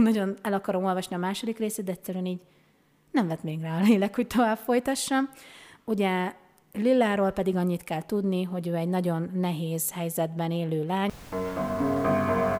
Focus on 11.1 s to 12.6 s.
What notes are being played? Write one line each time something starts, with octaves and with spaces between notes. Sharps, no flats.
F#2
G1
C#3
G1
F#2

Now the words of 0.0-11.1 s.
Nagyon el akarom olvasni a második részét, de egyszerűen így nem vett még rá a lélek, hogy tovább folytassam. Ugye Lilláról pedig annyit kell tudni, hogy ő egy nagyon nehéz helyzetben élő lány.